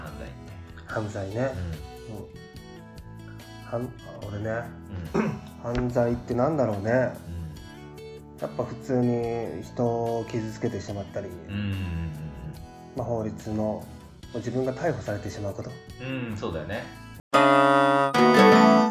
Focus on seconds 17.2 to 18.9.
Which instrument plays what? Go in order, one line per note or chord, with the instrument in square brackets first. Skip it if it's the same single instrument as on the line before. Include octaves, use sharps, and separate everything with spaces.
[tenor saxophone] C#3 [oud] D4 D#5 [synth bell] D#6
[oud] D#2 F#4 [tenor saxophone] B3
[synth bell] G3 A6 [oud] D#4 A4 C#5
[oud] E3 C#4 D#5 [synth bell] A3 A5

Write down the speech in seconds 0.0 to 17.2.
犯罪って。犯罪ね、うん、はん俺ね。うんうん。犯罪ってなんだろうね。うんやっぱ普通に人を傷つけてしまったり、うん。まあ、法律の自分が逮捕されてしまうこと、うんうんそうだよね。